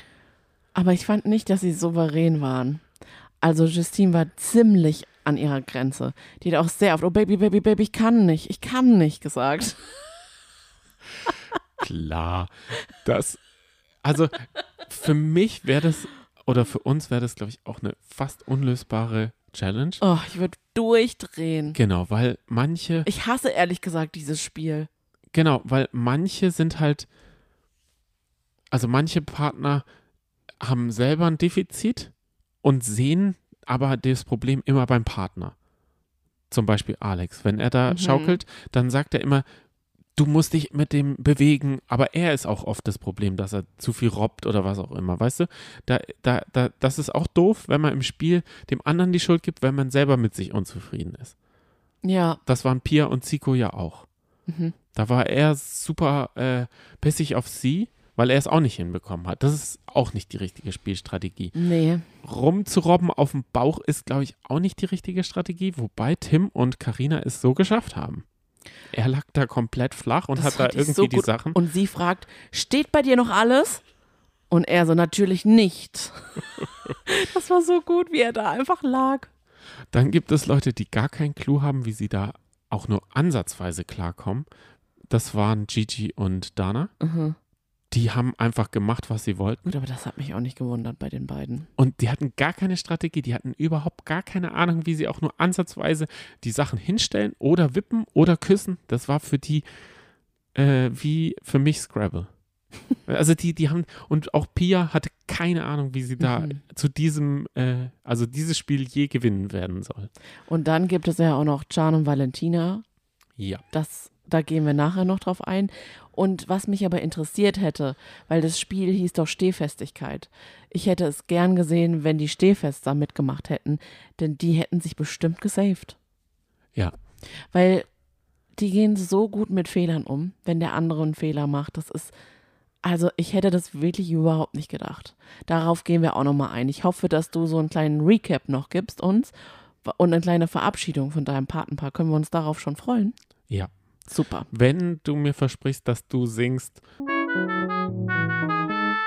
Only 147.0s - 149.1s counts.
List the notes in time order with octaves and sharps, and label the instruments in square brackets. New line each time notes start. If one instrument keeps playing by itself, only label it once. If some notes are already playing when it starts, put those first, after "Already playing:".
Already playing: [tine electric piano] C#4
[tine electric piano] E4 [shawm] C#5
[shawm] B4
[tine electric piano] F#3
[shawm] A4
[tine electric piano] F#3
[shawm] G#4
[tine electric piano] A2
[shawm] F#4
[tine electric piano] E3
[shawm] F#4
[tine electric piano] D#4
[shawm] G#4
[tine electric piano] G#3 [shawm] A4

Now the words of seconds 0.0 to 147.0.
Aber ich fand nicht, dass sie souverän waren. Also Justine war ziemlich an ihrer Grenze. Die hat auch sehr oft, oh Baby, Baby, Baby, ich kann nicht, ich kann nicht gesagt. Klar, das, also für mich wäre das, oder für uns wäre das, glaube ich, auch eine fast unlösbare Challenge. Oh, ich würde durchdrehen. Genau, weil manche, Ich hasse ehrlich gesagt dieses Spiel. genau, weil manche sind halt also manche Partner haben selber ein Defizit und sehen aber das Problem immer beim Partner. Zum Beispiel Alex. Wenn er da Mhm. schaukelt, dann sagt er immer, du musst dich mit dem bewegen, aber er ist auch oft das Problem, dass er zu viel robbt oder was auch immer, weißt du? Da, da, da, das ist auch doof, wenn man im Spiel dem anderen die Schuld gibt, wenn man selber mit sich unzufrieden ist. Ja, Das waren Pia und Zico ja auch. Mhm. Da war er super äh, pissig auf sie, weil er es auch nicht hinbekommen hat. Das ist auch nicht die richtige Spielstrategie. nee. Rumzurobben auf dem Bauch ist, glaube ich, auch nicht die richtige Strategie, wobei Tim und Karina es so geschafft haben. Er lag da komplett flach und Das hat da irgendwie so die. Sachen. Und sie fragt, steht bei dir noch alles? Und er so, natürlich nicht. das war so gut, wie er da einfach lag. Dann gibt es Leute, die gar keinen Clou haben, wie sie da auch nur ansatzweise klarkommen. Das waren Gigi und Dana. Mhm. Die haben einfach gemacht, was sie wollten. Gut, aber das hat mich auch nicht gewundert bei den beiden. Und die hatten gar keine Strategie, die hatten überhaupt gar keine Ahnung, wie sie auch nur ansatzweise die Sachen hinstellen oder wippen oder küssen. Das war für die äh, wie für mich Scrabble. Also die, die haben, und auch Pia hatte keine Ahnung, wie sie da Mhm. zu diesem, äh, also dieses Spiel je gewinnen werden soll. Und dann gibt es ja auch noch Can und Valentina. Ja. Das, da gehen wir nachher noch drauf ein. Und was mich aber interessiert hätte, weil das Spiel hieß doch Stehfestigkeit. Ich hätte es gern gesehen, wenn die Stehfest da mitgemacht hätten, denn die hätten sich bestimmt gesaved. Ja. Weil die gehen so gut mit Fehlern um, wenn der andere einen Fehler macht. Das ist, also ich hätte das wirklich überhaupt nicht gedacht. Darauf gehen wir auch nochmal ein. Ich hoffe, dass du so einen kleinen Recap noch gibst uns und eine kleine Verabschiedung von deinem Patenpaar. Können wir uns darauf schon freuen? Ja. Super. Wenn du mir versprichst, dass du singst